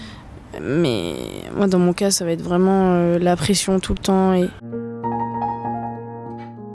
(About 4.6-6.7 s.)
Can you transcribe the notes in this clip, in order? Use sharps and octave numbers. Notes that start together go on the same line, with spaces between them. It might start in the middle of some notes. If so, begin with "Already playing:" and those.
Already playing: A#2 A#3
A#3
A#2 A#5
G#5
A#5
A#3 A#5
G#5
A#5
A#2 G#5
F5
G#5
A#3
A#2
G#3